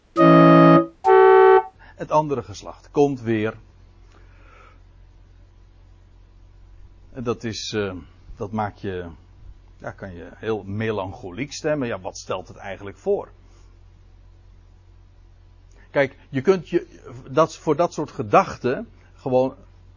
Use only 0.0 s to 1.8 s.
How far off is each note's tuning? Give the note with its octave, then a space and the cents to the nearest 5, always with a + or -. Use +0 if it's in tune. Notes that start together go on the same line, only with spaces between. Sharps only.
E3 +15 C#4 +0 D#5 +0
F#4 +45 A4 +0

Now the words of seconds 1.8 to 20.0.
Het andere geslacht komt weer. En dat is, uh, dat maakt je, ja, kan je heel melancholiek stemmen. Ja, wat stelt het eigenlijk voor? Kijk, je kunt je, dat, voor dat soort gedachten gewoon,